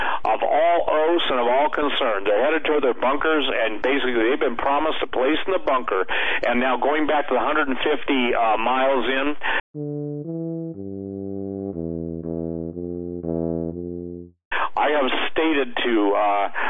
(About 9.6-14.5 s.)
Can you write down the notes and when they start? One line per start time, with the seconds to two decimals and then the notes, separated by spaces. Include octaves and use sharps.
9.75 D3
10.24 E3
10.75 G2
11.73 E2
12.23 E2
12.73 F2
13.23 E2
13.72 F2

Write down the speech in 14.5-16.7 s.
I have stated to uh,